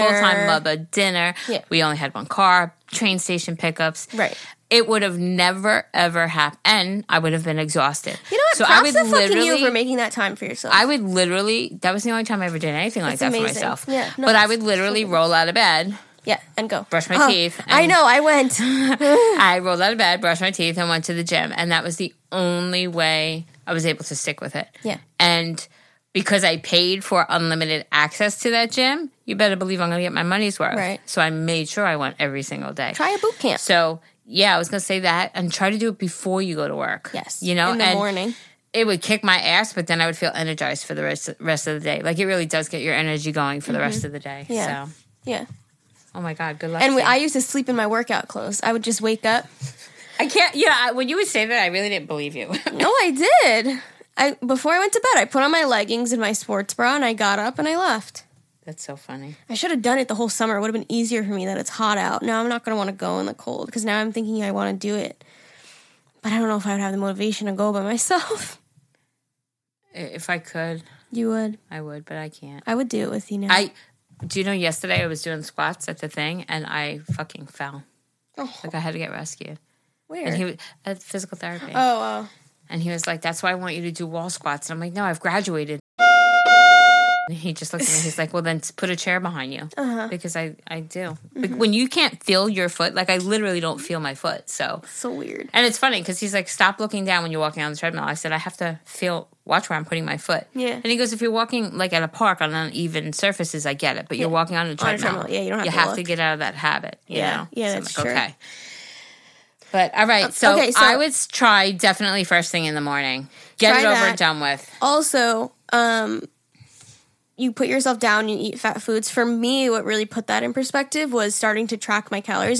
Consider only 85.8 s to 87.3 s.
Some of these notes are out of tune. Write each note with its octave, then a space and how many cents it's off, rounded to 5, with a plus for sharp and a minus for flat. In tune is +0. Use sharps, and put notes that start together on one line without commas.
F5 +25
F5 +45